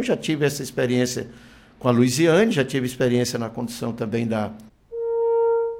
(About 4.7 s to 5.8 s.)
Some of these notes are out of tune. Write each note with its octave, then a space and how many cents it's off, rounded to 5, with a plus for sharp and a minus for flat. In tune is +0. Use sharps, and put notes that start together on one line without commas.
A#4 -15